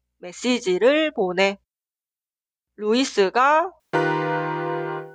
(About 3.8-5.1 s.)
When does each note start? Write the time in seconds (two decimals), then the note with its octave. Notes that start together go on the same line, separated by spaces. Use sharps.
3.93 D#3 F4 G4 B4 A#5 F#6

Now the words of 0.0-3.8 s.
메시지를 보내. 루이스가